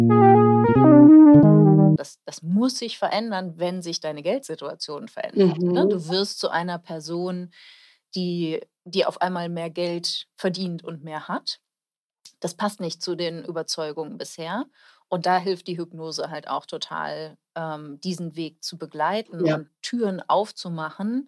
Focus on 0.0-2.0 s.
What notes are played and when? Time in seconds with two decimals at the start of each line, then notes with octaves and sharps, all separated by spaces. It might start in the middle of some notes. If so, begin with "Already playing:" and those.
Already playing: A#2
0.09 G#4
0.21 G4
0.35 G#4
0.64 A#2 A#4
0.75 C3 G#4
0.84 D#4
0.92 D4
1.08 D#4
1.26 D4
1.34 D3
1.43 D#3 G#3
1.65 G3
1.77 G3